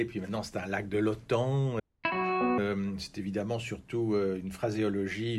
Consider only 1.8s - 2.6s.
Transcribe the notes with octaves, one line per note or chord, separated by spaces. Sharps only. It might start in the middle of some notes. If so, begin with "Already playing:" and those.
E4
F#3 F#4
B3